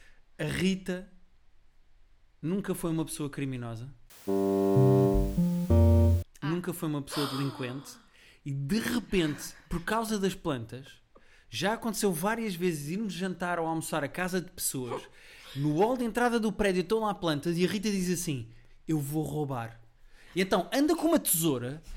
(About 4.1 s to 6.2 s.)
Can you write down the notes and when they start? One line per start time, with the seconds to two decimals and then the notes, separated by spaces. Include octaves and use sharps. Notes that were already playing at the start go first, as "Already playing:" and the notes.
4.28 G2
4.75 C3
5.14 F#1
5.37 F3
5.70 F2 A#2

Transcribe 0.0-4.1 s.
é a Rita nunca foi uma pessoa criminosa,